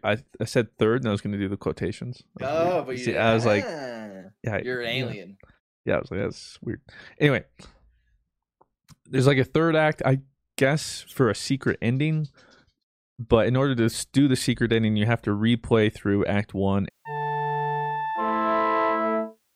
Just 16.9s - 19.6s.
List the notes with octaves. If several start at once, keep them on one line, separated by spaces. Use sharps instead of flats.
D3 A5
A3 E4 C5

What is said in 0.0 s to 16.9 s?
I I said third, and I was going to do the quotations. Oh, but you, See, I was like, ah, yeah, you're an alien. Yeah, I was like, that's weird. Anyway, there's like a third act, I guess, for a secret ending. But in order to do the secret ending, you have to replay through Act One